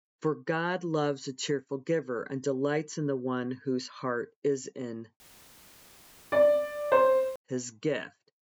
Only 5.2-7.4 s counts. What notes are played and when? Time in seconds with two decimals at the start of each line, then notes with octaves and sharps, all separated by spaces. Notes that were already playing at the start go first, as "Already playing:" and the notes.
6.32 D5
6.92 C5